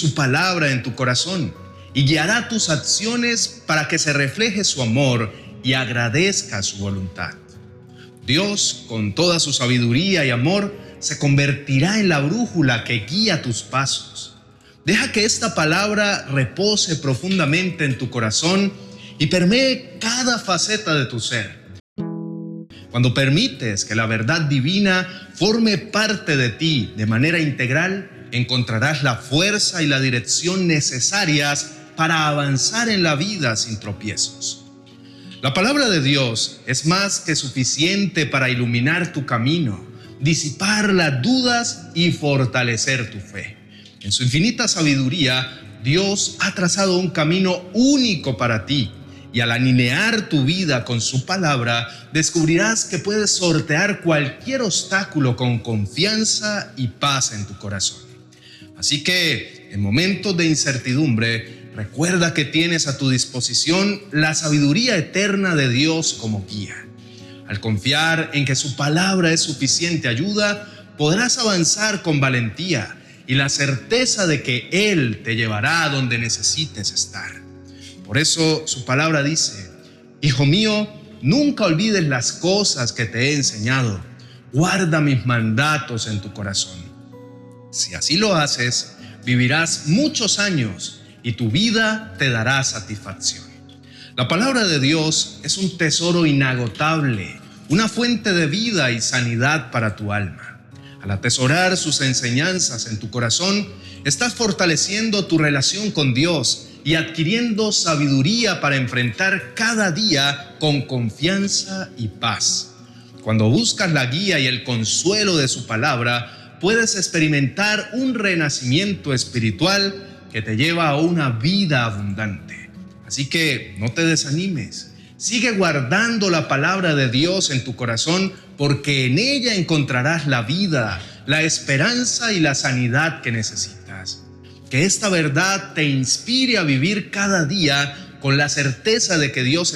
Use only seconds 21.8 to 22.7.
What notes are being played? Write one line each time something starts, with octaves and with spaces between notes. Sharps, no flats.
E3 G#3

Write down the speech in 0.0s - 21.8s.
su palabra en tu corazón y guiará tus acciones para que se refleje su amor y agradezca su voluntad. Dios, con toda su sabiduría y amor, se convertirá en la brújula que guía tus pasos. Deja que esta palabra repose profundamente en tu corazón y permee cada faceta de tu ser.